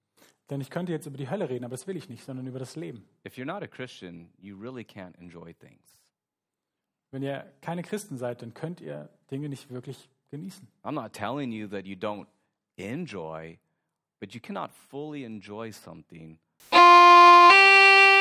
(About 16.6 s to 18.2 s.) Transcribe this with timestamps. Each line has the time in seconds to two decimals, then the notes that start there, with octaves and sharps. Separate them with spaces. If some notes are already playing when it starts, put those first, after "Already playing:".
16.73 F4
17.50 G4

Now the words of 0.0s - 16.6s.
denn ich könnte jetzt über die Hölle reden, aber das will ich nicht, sondern über das Leben. If you're not a Christian, you really can't enjoy things. Wenn ihr keine Christen seid, dann könnt ihr Dinge nicht wirklich genießen. I'm not telling you that you don't enjoy, but you cannot fully enjoy something